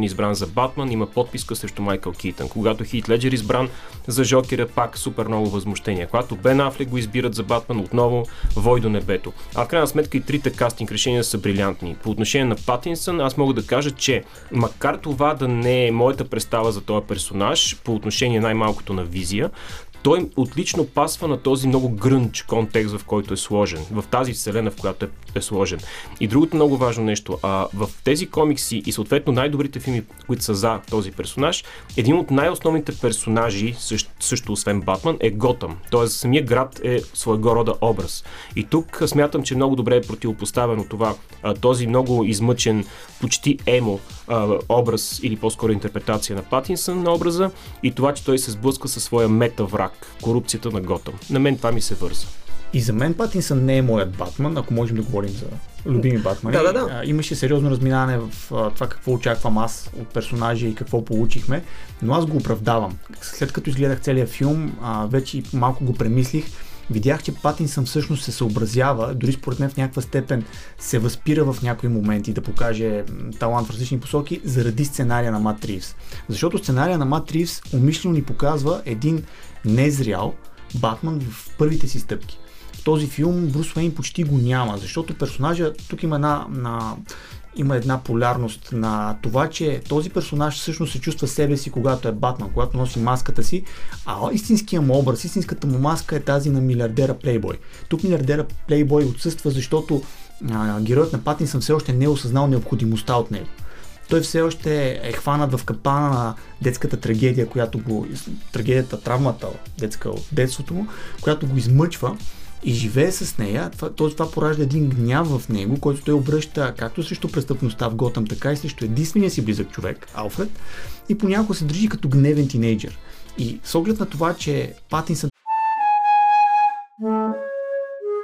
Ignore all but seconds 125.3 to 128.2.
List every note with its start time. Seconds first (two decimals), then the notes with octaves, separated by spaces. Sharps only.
125.47 A5
125.78 G#5
126.00 G#5
126.99 A3
127.29 C#5
128.01 G#4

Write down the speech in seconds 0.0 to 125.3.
избран за Батман, има подписка срещу Майкъл Китън. Когато Хит Леджер избран за Жокера, пак супер много възмущение. Когато Бен Афлек го избират за Батман, отново вой до небето. А в крайна сметка и трите кастинг решения са брилянтни. По отношение на Патинсън, аз мога да кажа, че макар това да не е моята представа за този персонаж, по отношение най-малкото на визия, той отлично пасва на този много грънч контекст, в който е сложен, в тази вселена, в която е, е сложен. И другото много важно нещо, а, в тези комикси и съответно най-добрите филми, които са за този персонаж, един от най-основните персонажи, също, също освен Батман, е Готъм. Тоест самия град е своего рода образ. И тук смятам, че много добре е противопоставено това, а, този много измъчен, почти емо а, образ или по-скоро интерпретация на Патинсън на образа и това, че той се сблъска със своя метавраг, корупцията на Готъм. На мен това ми се върза. И за мен Патинсън не е моят Батман, ако можем да говорим за любими Батмани. Да, да, да. А, имаше сериозно разминаване в а, това какво очаквам аз от персонажа и какво получихме, но аз го оправдавам. След като изгледах целият филм, а, вече малко го премислих, видях, че Патинсън всъщност се съобразява, дори според мен в някаква степен се възпира в някои моменти да покаже талант в различни посоки заради сценария на Мат Ривс. Защото сценария на Мат Ривс умишлено ни показва един незрял Батман в първите си стъпки този филм Брус Уейн почти го няма, защото персонажа, тук има една, на, има една полярност на това, че този персонаж всъщност се чувства себе си, когато е Батман, когато носи маската си, а истинския му образ, истинската му маска е тази на милиардера Плейбой. Тук милиардера Плейбой отсъства, защото а, героят на Патинсън все още не е осъзнал необходимостта от него той все още е хванат в капана на детската трагедия, която го, трагедията, травмата детска от детството му, която го измъчва и живее с нея, това, това, поражда един гняв в него, който той обръща както срещу престъпността в Готъм, така и срещу единствения си близък човек, Алфред, и понякога се държи като гневен тинейджър. И с оглед на това, че Патинсън